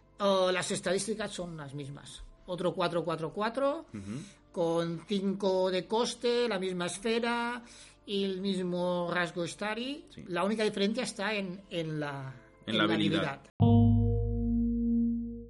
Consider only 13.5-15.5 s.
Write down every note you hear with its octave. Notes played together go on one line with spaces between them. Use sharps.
G#1 A#3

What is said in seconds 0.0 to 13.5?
Las estadísticas son las mismas. Otro 444 con 5 de coste, la misma esfera y el mismo rasgo Stari. Sí. La única diferencia está en, en la, En la habilidad.